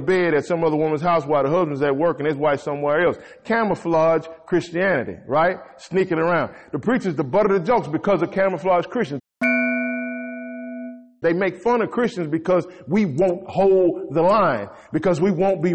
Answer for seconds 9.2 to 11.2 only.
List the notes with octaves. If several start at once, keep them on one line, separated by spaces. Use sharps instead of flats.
B3 E5 F#6 C#7 D7